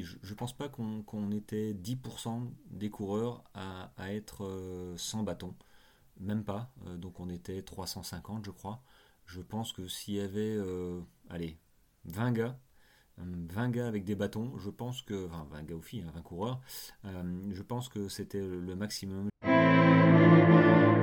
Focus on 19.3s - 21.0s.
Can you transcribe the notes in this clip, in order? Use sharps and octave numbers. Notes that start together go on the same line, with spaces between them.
A2 E3 C4 E4
D4 F4
D4 F4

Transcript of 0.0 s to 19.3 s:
Je, ne pense pas qu'on, était 10% des coureurs à, à être sans bâton. Même pas. donc on était 350, je crois. Je pense que s'il y avait, allez, 20 gars 20 gars avec des bâtons, je pense que, enfin 20 gars ou filles, 20 hein, coureurs, euh, je pense que c'était le maximum.